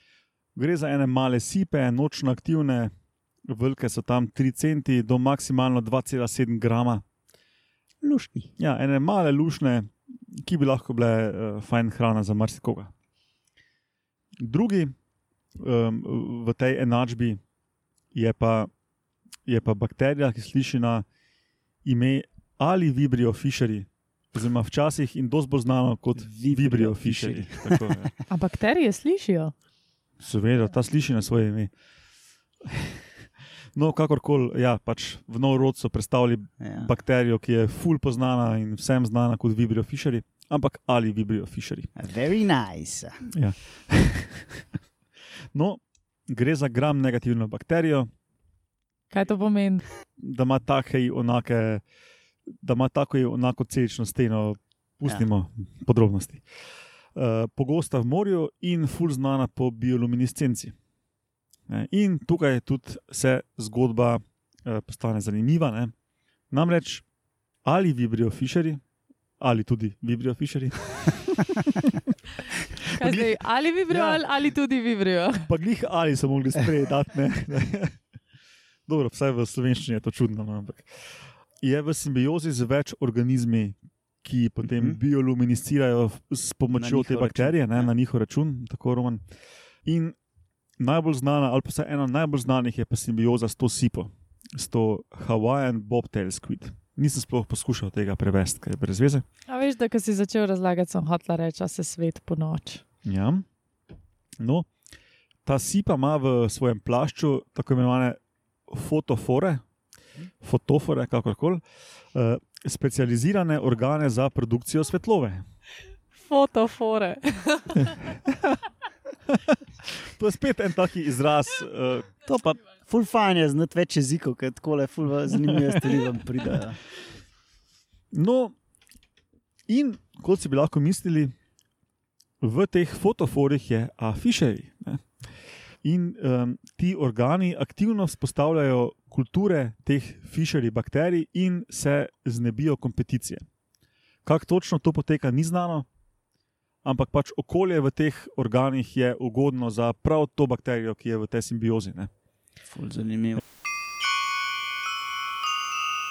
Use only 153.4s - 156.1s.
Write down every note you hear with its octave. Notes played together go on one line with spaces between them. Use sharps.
D6 C7 D#7
C#6 F#6 C#7 D7 F#7 G7
E6 D#7
D#6 F7
E7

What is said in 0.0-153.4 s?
Gre za ene male sipe, nočno aktivne, velike so tam 3 centi do maksimalno 2,7 grama. Lušni. Ja, ene male lušne, ki bi lahko bile uh, fajn hrana za marsikoga. Drugi um, v tej enačbi je pa, je pa bakterija, ki sliši na ime ali Vibrio fišeri, oziroma včasih in dosti bolj znano kot Vibrio Vibrio fišeri. Tako, ja. A bakterije slišijo? Seveda, ta sliši na svoje ime. No, kakorkoli, ja, pač v nov rod so predstavili Ja. bakterijo, ki je ful poznana in vsem znana kot Vibrio fišeri, ampak ali Vibrio fišeri. Very nice. No, gre za gram negativno bakterijo, Kaj to pomeni? da ima take onake, da ima tako in onako celično steno, pustimo ja. podrobnosti. Uh, pogosta v morju in ful znana po bioluminescenci. Ne, In tukaj tudi se zgodba uh, postane zanimiva. Ne. Namreč ali Vibrio fišeri, ali tudi Vibrio fišeri, zdaj, ali vibrijo Ja. ali tudi vibrijo. pa glih ali so mogli sprejeti. Dobro, vsaj v slovenščini je to čudno, no, ampak je v simbiozi z več organizmi, ki potem mm Mhm. -hmm. bioluminescirajo s pomočjo te bakterije, račun, ne, ja. na njihov račun, tako roman. In najbolj znana, ali pa vsaj ena najbolj znanih, je pa simbioza s to sipo, s to Hawaiian bobtail squid. Nisem sploh poskušal tega prevesti, ker je brez veze. A veš, da ko si začel razlagati, sem hotla reči, da se svet po noč. Ja. No, ta sipa ima v svojem plašču tako imenovane fotofore, fotofore, kakorkoli, uh, specializirane organe za produkcijo svetlobe. Fotofore. To je spet en taki izraz. Uh, To pa ful fajn je znati več jezikov, ker tako le ful zanimive stvari vam pridajo. no, in kot si bi lahko mislili, v teh fotoforih je afišeri. In um, ti organi aktivno vzpostavljajo kulture teh fišerij bakterij in se znebijo kompeticije. Kako točno to poteka, ni znano, ampak pač okolje v teh organih je ugodno za prav to bakterijo, ki je v tej simbiozi. Ne. Ful zanimivo.